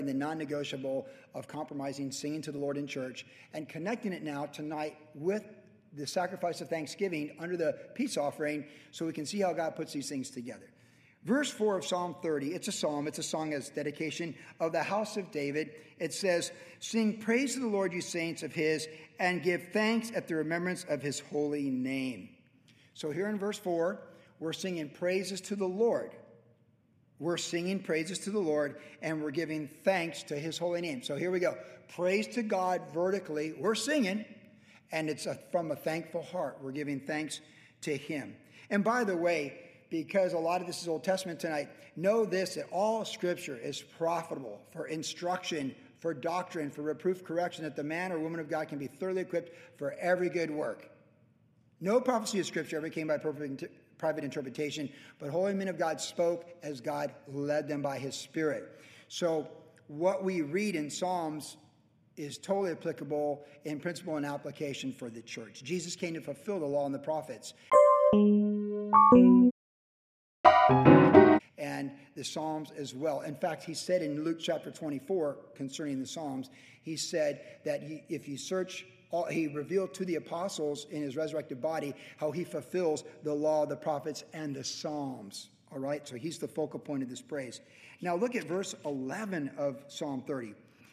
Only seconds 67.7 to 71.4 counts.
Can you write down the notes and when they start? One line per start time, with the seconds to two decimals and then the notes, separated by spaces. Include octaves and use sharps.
67.72 C5 D5 C6
68.13 G#3
68.93 A5 C#6 D6
69.12 F#3 B3 B4
70.45 D#5 F5 F#5 B5 D6
70.69 C3 G#5
70.85 G#2 D3 E3 F#3 C4 C#4
71.13 G#2 A3 D#4 F#4 G4